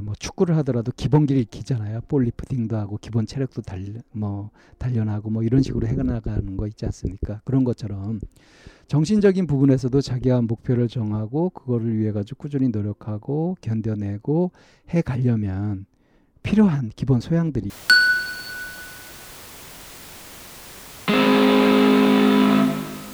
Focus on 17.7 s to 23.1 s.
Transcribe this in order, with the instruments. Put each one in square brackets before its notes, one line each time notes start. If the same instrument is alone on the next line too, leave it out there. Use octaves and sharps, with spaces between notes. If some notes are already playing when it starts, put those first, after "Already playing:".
[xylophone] F#6
[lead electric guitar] G#3 C4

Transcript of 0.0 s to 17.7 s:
뭐 축구를 하더라도 기본기를 익히잖아요. 볼리프팅도 하고 기본 체력도 달, 뭐 단련하고 뭐 이런 식으로 해나가는 거 있지 않습니까? 그런 것처럼 정신적인 부분에서도 자기가 목표를 정하고 그거를 위해 가지고 꾸준히 노력하고 견뎌내고 해 가려면 필요한 기본 소양들이